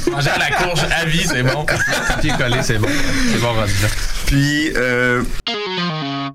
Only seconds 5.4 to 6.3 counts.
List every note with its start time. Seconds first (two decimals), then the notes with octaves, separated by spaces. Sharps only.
5.48 A#3
5.54 G#3
5.67 F#3
5.78 F3
5.90 D#3
6.02 C#3